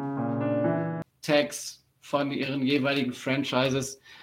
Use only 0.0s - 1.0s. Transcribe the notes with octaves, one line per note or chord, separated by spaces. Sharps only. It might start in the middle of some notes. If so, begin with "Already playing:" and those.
Already playing: C#3
A#2
D4
E3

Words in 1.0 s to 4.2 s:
Tags von ihren jeweiligen Franchises